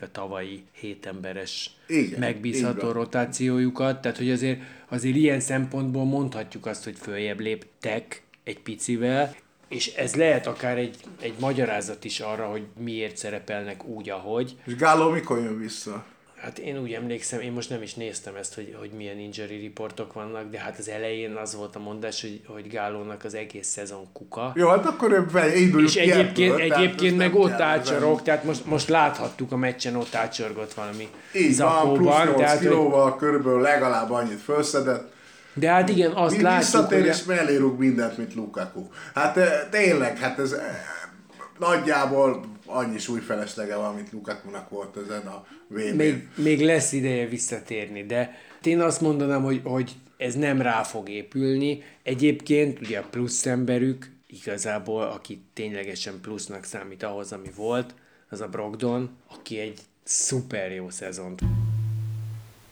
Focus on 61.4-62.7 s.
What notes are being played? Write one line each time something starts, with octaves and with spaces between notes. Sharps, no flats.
A2 E4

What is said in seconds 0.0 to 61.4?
a tavalyi hétemberes Igen, megbízható rotációjukat, tehát hogy azért, azért ilyen szempontból mondhatjuk azt, hogy följebb léptek egy picivel, és ez lehet akár egy, egy magyarázat is arra, hogy miért szerepelnek úgy, ahogy. és Gáló mikor jön vissza? Hát én úgy emlékszem, én most nem is néztem ezt, hogy, hogy milyen injury reportok vannak, de hát az elején az volt a mondás, hogy, hogy Gálónak az egész szezon kuka. Jó, hát akkor induljunk És egyébként, tehát egyébként meg ott ácsorog, tehát most, most láthattuk a meccsen, ott ácsorgott valami Így van, plusz zakóban. 8 De hát, hogy, kilóval körülbelül legalább annyit felszedett. De hát igen, azt Mi látjuk, visszatér hogy és mellé rúg mindent, mint Lukaku. Hát eh, tényleg, hát ez eh, nagyjából annyi súlyfeleslege van, mint Lukakunak volt ezen a vb még, még lesz ideje visszatérni, de én azt mondanám, hogy, hogy ez nem rá fog épülni. Egyébként ugye a plusz emberük igazából, aki ténylegesen plusznak számít ahhoz, ami volt, az a Brogdon, aki egy szuper jó szezont